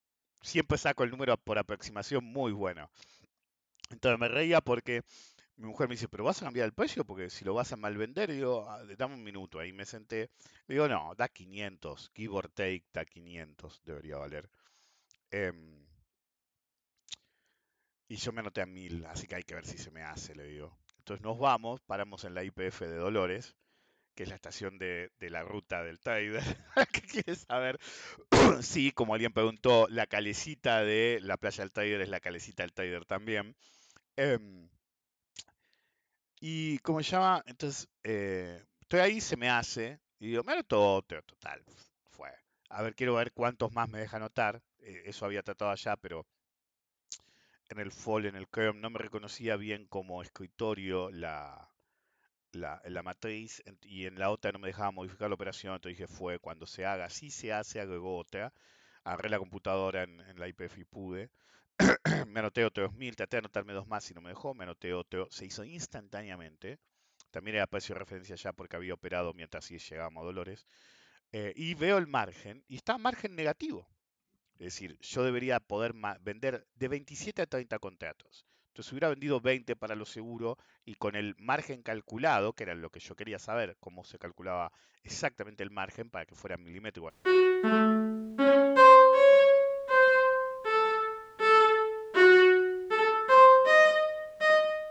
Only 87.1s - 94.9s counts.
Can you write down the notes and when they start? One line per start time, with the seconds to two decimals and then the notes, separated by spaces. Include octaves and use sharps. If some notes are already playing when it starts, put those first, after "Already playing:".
87.25 F#4
87.63 A3
88.38 C#4
88.76 C5
89.14 C#5
89.89 C5
90.65 A4
91.40 A4
92.15 F#4
92.91 A4
93.29 C5
93.65 D#5
94.41 D#5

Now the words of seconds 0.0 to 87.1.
siempre saco el número por aproximación muy bueno. Entonces me reía porque mi mujer me dice, pero vas a cambiar el precio porque si lo vas a mal vender, digo, "Ah, dame un minuto. Ahí me senté, le digo, no, da 500, give or take, da 500, debería valer. Em, y yo me anoté a 1000, así que hay que ver si se me hace, le digo. Entonces nos vamos, paramos en la IPF de Dolores que es la estación de, de la ruta del Tider. ¿Qué quieres saber? sí, como alguien preguntó, la calecita de la playa del Tider es la calecita del Tider también. Em, y como se llama, entonces, eh, estoy ahí, se me hace, y digo, me anoto otro, total, fue. A ver, quiero ver cuántos más me deja anotar. Eh, eso había tratado allá, pero en el fall, en el Chrome, no me reconocía bien como escritorio la, la, la matriz y en la otra no me dejaba modificar la operación, entonces dije fue cuando se haga, si se hace, agregó otra, agarré la computadora en, la IPF y pude, me anoté otro 2000, traté de anotarme dos más y no me dejó, me anoté otro, se hizo instantáneamente, también era precio de referencia ya porque había operado mientras sí llegábamos a Dolores, eh, y veo el margen, y está margen negativo. Es decir, yo debería poder vender de 27 a 30 contratos. Entonces hubiera vendido 20 para lo seguro y con el margen calculado, que era lo que yo quería saber, cómo se calculaba exactamente el margen para que fuera milimétrico, a